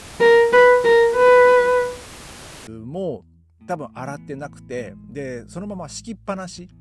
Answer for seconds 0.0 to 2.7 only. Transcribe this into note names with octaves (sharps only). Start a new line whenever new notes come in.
A#4
B4
A#4
B4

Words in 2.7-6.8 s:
も多分洗ってなくて、で、そのまま敷きっぱなし。